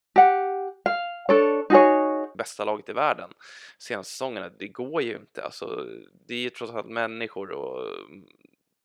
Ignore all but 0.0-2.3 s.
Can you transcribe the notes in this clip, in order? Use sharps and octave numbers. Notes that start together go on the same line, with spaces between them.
G4 F#5
F5
D4 A4 C#5
D#4 F#4 G#4 C#5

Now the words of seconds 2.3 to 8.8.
bästa laget i världen senaste säsongerna. Det går ju inte alltså. Det är ju trots allt människor och mm,